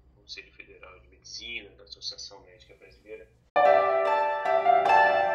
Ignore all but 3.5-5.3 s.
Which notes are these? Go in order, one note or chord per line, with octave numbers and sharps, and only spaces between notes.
D5
G4 E5
D5 A5
G4 E5
F5
D5 G5 A5
E5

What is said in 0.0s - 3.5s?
Conselho Federal de Medicina, da Associação Médica Brasileira,